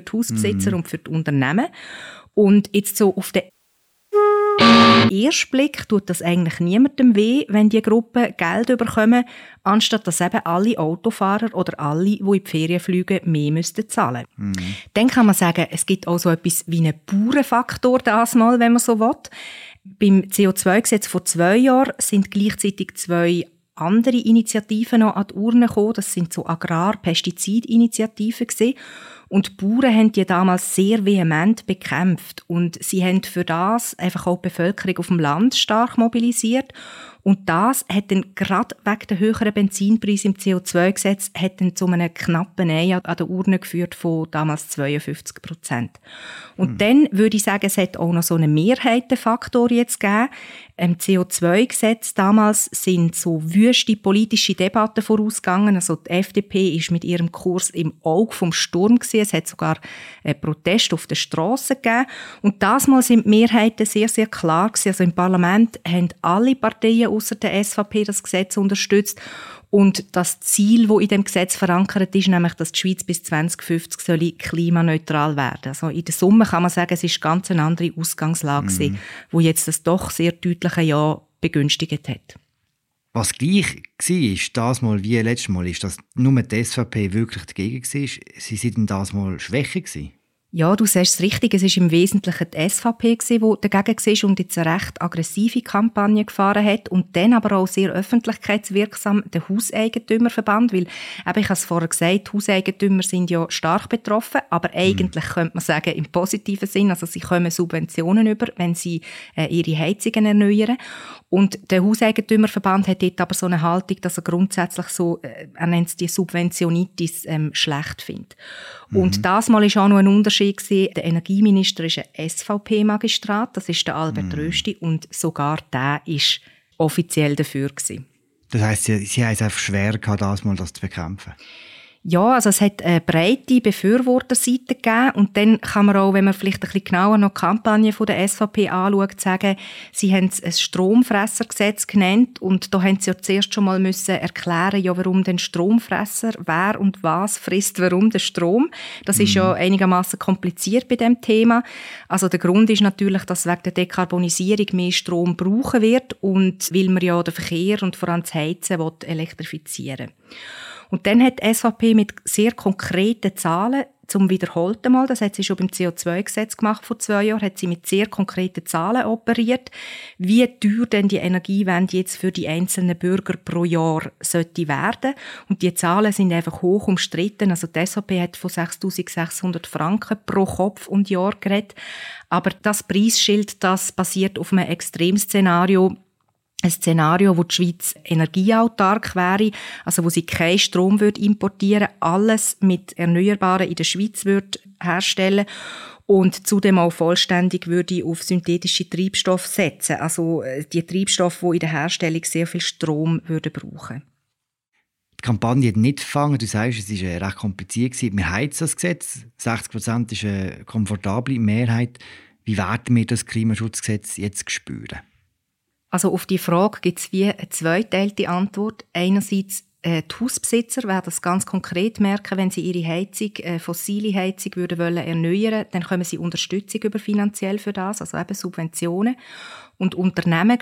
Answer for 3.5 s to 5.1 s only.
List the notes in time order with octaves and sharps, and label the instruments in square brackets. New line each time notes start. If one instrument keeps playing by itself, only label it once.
[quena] G#4
[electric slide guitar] A2 G4 C#5 [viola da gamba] A#3 [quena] D6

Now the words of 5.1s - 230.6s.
ersten Blick tut das eigentlich niemandem weh, wenn die Gruppen Geld bekommen, anstatt dass eben alle Autofahrer oder alle, die in die Ferien fliegen, mehr müssten zahlen. Mhm. Dann kann man sagen, es gibt auch so etwas wie einen Bauernfaktor das mal, wenn man so will. Beim CO2-Gesetz vor zwei Jahren sind gleichzeitig zwei andere Initiativen noch an die Urne gekommen. Das sind so Agrar-Pestizid-Initiativen Und die Bauern haben die damals sehr vehement bekämpft. Und sie haben für das einfach auch die Bevölkerung auf dem Land stark mobilisiert. Und das hat dann gerade wegen der höheren Benzinpreise im CO2-Gesetz hat dann zu einem knappen Nein an der Urne geführt von damals 52 Prozent. Und mhm. dann würde ich sagen, es hat auch noch so einen Mehrheitenfaktor jetzt gegeben. Im CO2-Gesetz damals sind so wüste politische Debatten vorausgegangen. Also die FDP ist mit ihrem Kurs im Auge vom Sturm gewesen. Es hat sogar einen Protest auf der Straße gegeben. Und das Mal sind die Mehrheiten sehr, sehr klar gewesen. Also im Parlament haben alle Parteien außer der SVP das Gesetz unterstützt. Und das Ziel, wo in dem Gesetz verankert ist, nämlich, dass die Schweiz bis 2050 soll klimaneutral werden. Also in der Summe kann man sagen, es ist ganz eine andere Ausgangslage, mhm. Gewesen, wo jetzt das doch sehr deutliche Ja begünstigt hat. Was gleich war, das Mal wie letztes Mal, ist, dass nur die SVP wirklich dagegen war. Sie sind das Mal schwächer gewesen. Ja, du sagst es richtig. Es war im Wesentlichen die SVP, die dagegen war und jetzt eine recht aggressive Kampagne gefahren hat. Und dann aber auch sehr öffentlichkeitswirksam der Hauseigentümerverband. Weil, eben, ich habe es vorher gesagt, Hauseigentümer sind ja stark betroffen. Aber mhm. eigentlich könnte man sagen, im positiven Sinn. Also, sie kommen Subventionen über, wenn sie äh, ihre Heizungen erneuern. Und der Hauseigentümerverband hat dort aber so eine Haltung, dass er grundsätzlich so, äh, er nennt es die Subventionitis, ähm, schlecht findet. Mhm. Und das mal ist auch noch ein Unterschied gewesen. Der Energieminister ist ein SVP-Magistrat, das ist der Albert mhm. Rösti, und sogar der ist offiziell dafür gewesen. Das heißt, sie, sie haben es einfach schwer gehabt, das mal das zu bekämpfen. Ja, also es hat eine breite Befürworterseite gegeben und dann kann man auch, wenn man vielleicht ein bisschen genauer noch die Kampagne von der SVP anschaut, sagen, sie haben es ein Stromfressergesetz genannt und da haben sie ja zuerst schon mal müssen erklären, ja, warum den Stromfresser, wer und was frisst warum den Strom. Das mhm. ist ja mhm. einigermaßen kompliziert bei dem Thema. Also der Grund ist natürlich, dass wegen der Dekarbonisierung mehr Strom brauchen wird und weil man ja den Verkehr und vor allem das Heizen elektrifizieren will. Und dann hat die SVP mit sehr konkreten Zahlen zum wiederholten Mal, das hat sie schon beim CO2-Gesetz gemacht vor zwei Jahren, hat sie mit sehr konkreten Zahlen operiert, wie teuer denn die Energiewende jetzt für die einzelnen Bürger pro Jahr sollte werden. Und die Zahlen sind einfach hoch umstritten. Also die SAP hat von 6'600 Franken pro Kopf und Jahr geredet. Aber das Preisschild, das basiert auf einem Extremszenario, ein Szenario, wo die Schweiz energieautark wäre, also wo sie keinen Strom würde importieren, alles mit Erneuerbaren in der Schweiz würde herstellen und zudem auch vollständig würde auf synthetische Treibstoffe setzen, also äh, die Treibstoffe, die in der Herstellung sehr viel Strom würden brauchen. Die Kampagne hat nicht gefangen. Du sagst, es war äh, recht kompliziert. Wir heizen das Gesetz. 60 Prozent ist eine komfortable Mehrheit. Wie werden wir das Klimaschutzgesetz jetzt spüren? Also auf die Frage gibt es wie eine zweiteilte Antwort. Einerseits äh, die Hausbesitzer werden das ganz konkret merken, wenn sie ihre Heizung, äh, fossile Heizung würden wollen erneuern, dann kommen sie Unterstützung über finanziell für das, also eben Subventionen. Und Unternehmen